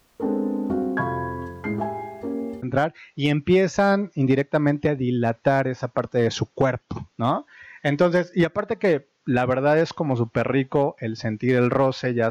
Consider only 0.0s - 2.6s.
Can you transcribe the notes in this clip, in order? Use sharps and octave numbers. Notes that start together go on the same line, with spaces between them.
G#3 B3 C4 D4 A4 A#4
G3 C4 F#4 F5
F2 C3 F5 B5 C#6 G#6
A2 G#3 C7
G4 E5 G#5
A#3 C#4 G4